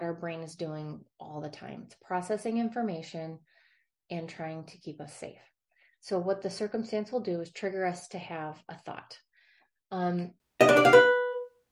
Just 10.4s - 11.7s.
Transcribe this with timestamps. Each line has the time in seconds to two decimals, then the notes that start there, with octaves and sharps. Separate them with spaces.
10.61 D#5
10.69 D4
10.77 D5
10.85 F5
10.93 B4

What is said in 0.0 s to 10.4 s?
our brain is doing all the time. It's processing information and trying to keep us safe. So what the circumstance will do is trigger us to have a thought. Um,